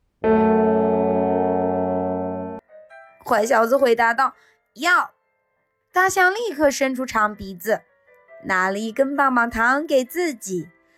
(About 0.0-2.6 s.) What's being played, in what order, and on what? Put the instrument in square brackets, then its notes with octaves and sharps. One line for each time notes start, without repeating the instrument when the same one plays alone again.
[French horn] F#2 [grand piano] A3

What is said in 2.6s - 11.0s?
坏小子回答道：“要。”大象立刻伸出长鼻子，拿了一根棒棒糖给自己，